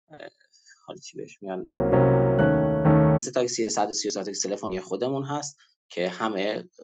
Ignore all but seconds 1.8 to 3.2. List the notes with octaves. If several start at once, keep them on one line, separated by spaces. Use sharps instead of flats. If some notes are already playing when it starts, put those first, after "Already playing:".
Already playing: C2 C3 F#3 A#3 C#4
C2 C3 F#3 A#3 C#4
D#2 D#3 A3 C#4 F#6
D#2 D#3 A3 C#4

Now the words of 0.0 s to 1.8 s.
حالا چی بهش میگن؟